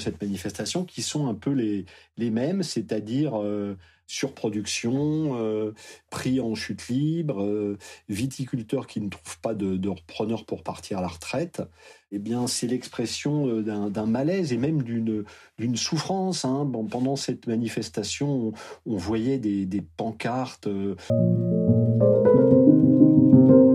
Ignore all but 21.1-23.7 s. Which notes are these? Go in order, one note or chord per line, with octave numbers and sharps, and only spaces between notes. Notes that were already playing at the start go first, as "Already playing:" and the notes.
Already playing: A#2 C#5 D#5
F3
F3
A3
A#2
A3
G#3 C5 D5
G#3 A#4 C5
A4 B4
C3 A#4 C5
C3 A#4 C5
D#3
C3
D#3
C3
C3
C3 A#4 C5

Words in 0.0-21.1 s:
cette manifestation, qui sont un peu les, mêmes, c'est-à-dire euh, surproduction, euh, prix en chute libre, euh, viticulteurs qui ne trouvent pas de, de repreneurs pour partir à la retraite, eh bien c'est l'expression euh, d'un malaise et même d'une souffrance. Hein. Pendant cette manifestation, on, voyait des, des pancartes euh,